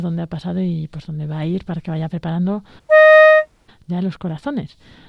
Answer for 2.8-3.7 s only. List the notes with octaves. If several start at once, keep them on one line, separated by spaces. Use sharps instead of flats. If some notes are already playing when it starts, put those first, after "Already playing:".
D#5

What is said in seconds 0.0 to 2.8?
donde ha pasado y pues donde va a ir para que vaya preparando